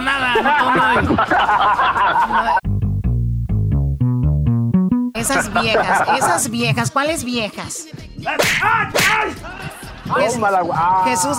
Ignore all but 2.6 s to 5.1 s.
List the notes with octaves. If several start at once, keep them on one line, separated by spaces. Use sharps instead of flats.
G1
G1
A#1
G#1
C#2
B2
D2
A#2
F#3
B3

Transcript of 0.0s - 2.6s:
nada. No, no, no. No,